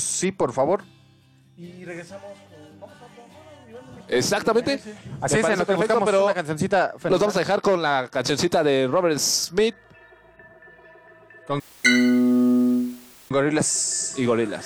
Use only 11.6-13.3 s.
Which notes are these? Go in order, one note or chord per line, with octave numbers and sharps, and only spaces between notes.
B2 F#6 B6 C7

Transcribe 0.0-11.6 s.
sí, por favor. Y regresamos con. Vamos a Exactamente. Así es, en lo que perfecto, pero una cancioncita. los vamos a dejar con la cancioncita de Robert Smith Con